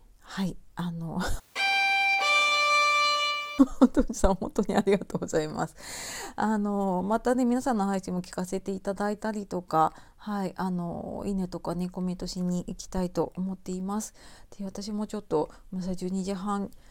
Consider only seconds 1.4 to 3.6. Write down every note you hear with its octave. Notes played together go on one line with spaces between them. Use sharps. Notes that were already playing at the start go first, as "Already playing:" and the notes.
G5
D5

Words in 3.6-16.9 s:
本当にさん、本当にありがとうございます。あの、またね、皆さんの配信も聞かせていただいたりとか、はい、あの、いいねとかね、コメントしに行きたいと思っています。で、私もちょっと、ごめんなさい、12時半